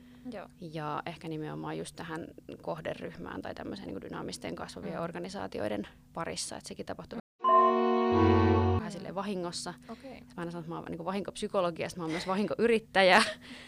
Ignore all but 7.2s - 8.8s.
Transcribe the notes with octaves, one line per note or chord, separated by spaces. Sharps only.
A#3 F#4 E5 C6
F#2 A2